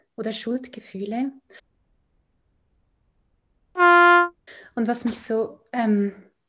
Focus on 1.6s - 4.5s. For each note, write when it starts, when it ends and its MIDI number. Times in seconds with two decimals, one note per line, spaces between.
3.77 4.22 65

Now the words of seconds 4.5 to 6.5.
Und was mich so ähm,